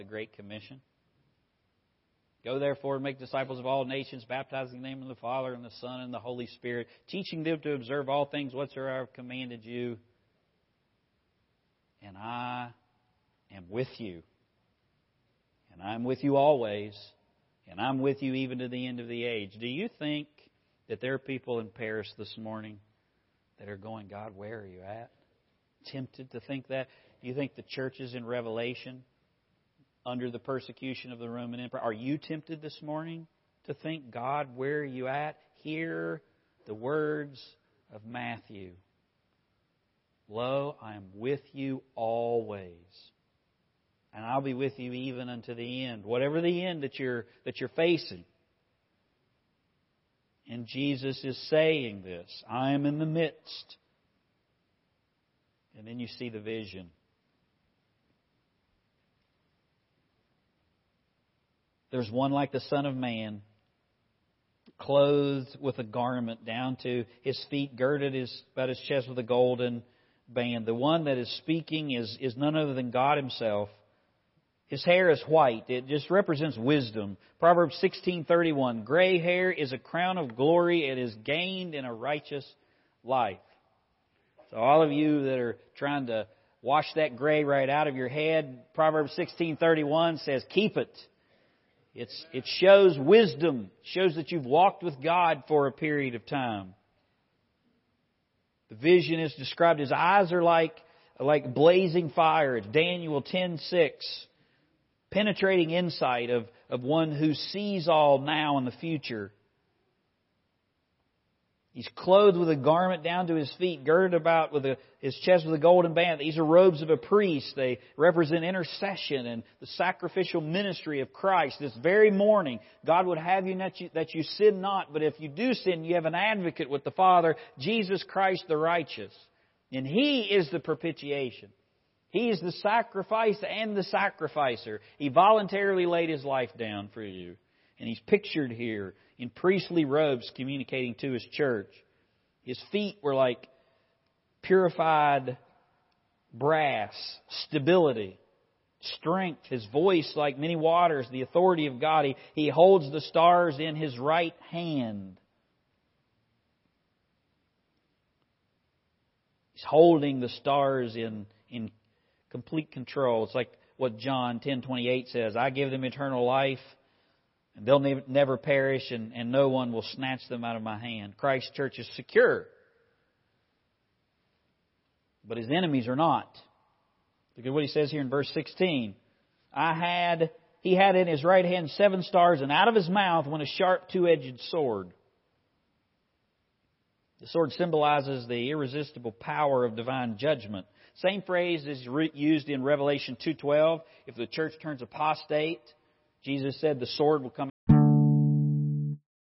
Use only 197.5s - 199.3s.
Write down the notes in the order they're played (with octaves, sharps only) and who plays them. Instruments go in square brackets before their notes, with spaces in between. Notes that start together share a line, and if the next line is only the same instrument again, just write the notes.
[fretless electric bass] D3 A3